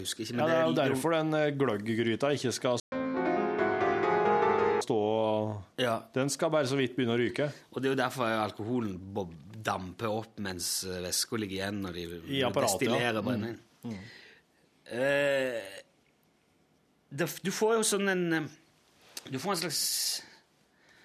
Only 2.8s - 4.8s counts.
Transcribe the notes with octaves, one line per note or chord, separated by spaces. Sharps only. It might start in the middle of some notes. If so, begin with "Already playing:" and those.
A1 C4
F3 F#4
D#4 F4
G#3
G#2 E4 F#4
A1 F4 G4
F3 F#4 G#4
G#3 G#4 A#4
G4 A4
G#2
G#4 A#4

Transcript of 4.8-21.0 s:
stå Ja, Den skal bare så vidt begynne å ryke. og det er jo derfor alkoholen damper opp mens eh, væska ligger igjen når de I apparatet, ja. destillerer Mm. Eh, det- du får jo sånn en Du får en slags